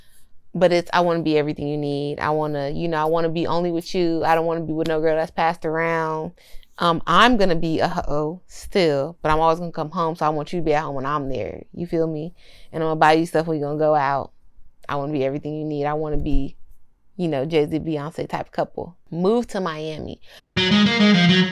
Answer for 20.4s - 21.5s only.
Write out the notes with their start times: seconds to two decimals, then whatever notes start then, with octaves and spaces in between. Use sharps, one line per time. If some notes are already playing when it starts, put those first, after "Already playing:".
20.57 F#3
20.71 G#3
20.86 A#3
21.00 G#3
21.14 F3
21.29 F#3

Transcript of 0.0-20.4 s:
But it's I wanna be everything you need. I wanna, you know, I wanna be only with you. I don't wanna be with no girl that's passed around. Um, I'm gonna be a hoe still, but I'm always gonna come home, so I want you to be at home when I'm there. You feel me? And I'm gonna buy you stuff when you're gonna go out. I wanna be everything you need. I wanna be you know, Jay Z Beyonce type couple. Move to Miami.